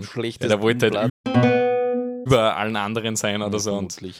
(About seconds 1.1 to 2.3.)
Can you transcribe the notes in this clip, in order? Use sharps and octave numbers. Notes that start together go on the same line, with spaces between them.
C4
B2
B3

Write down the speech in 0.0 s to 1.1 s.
Ja, der wollte halt Platz.